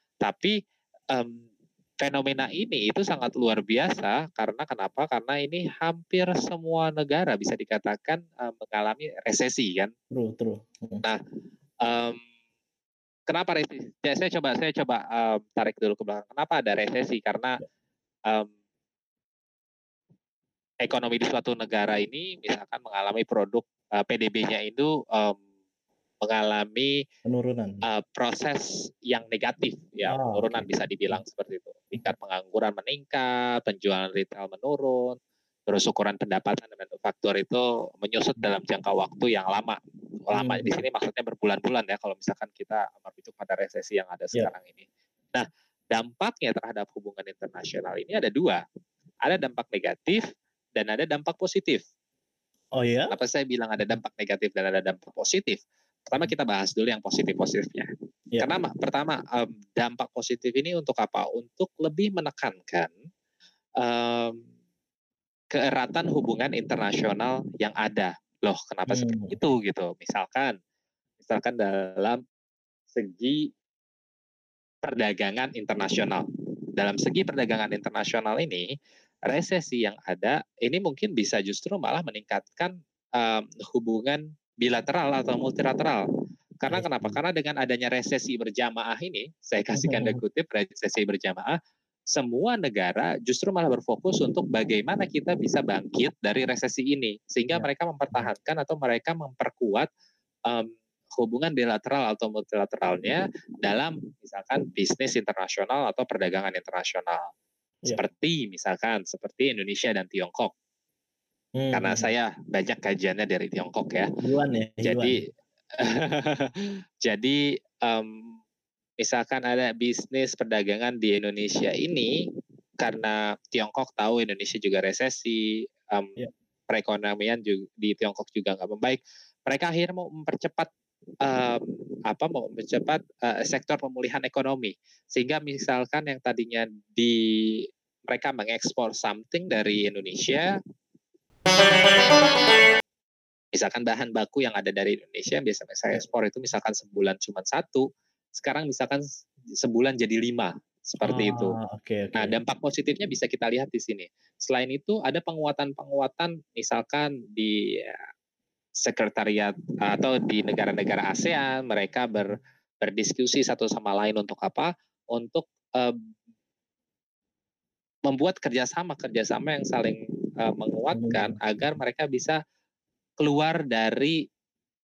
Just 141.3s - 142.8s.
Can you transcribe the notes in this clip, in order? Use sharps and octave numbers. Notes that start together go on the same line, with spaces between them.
F#3
G3
F#3
G3
B3
D4
C#4
B3
A3